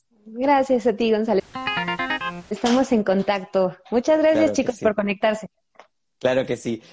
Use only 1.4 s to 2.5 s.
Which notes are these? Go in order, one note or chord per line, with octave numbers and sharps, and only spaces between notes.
C4
G#4
F3 F4 A#4
F4 A#4
C4 F4
D#4 G#4
F3 G#4 C5